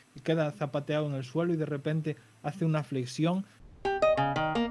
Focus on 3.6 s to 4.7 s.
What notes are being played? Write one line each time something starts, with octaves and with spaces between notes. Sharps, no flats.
G4
D#5
C#3
D#3
A#3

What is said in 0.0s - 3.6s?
y queda zapateado en el suelo y de repente hace una flexión,